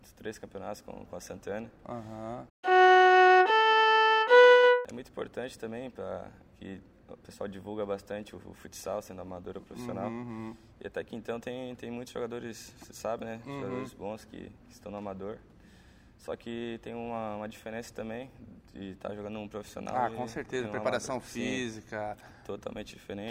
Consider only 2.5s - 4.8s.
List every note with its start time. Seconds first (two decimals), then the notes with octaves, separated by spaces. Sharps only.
2.68 F#4
3.48 A4
4.29 B4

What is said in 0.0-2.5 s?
três campeonatos com, com a Santana. Uhum.